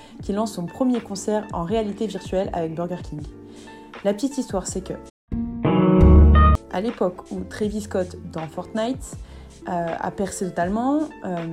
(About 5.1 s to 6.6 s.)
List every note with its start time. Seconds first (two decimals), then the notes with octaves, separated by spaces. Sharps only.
5.32 A#3
5.65 D#3 E3 F#3
6.00 D2 G2
6.35 D#5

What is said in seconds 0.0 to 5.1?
qui lance son premier concert en réalité virtuelle avec Burger King. La petite histoire c'est que,